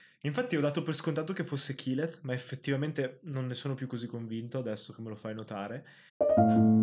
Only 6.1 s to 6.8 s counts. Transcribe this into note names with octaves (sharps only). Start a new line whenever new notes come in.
D5
D#5
A2 F5
A2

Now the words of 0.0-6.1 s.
Infatti ho dato per scontato che fosse Kileth, ma effettivamente non ne sono più così convinto adesso che me lo fai notare.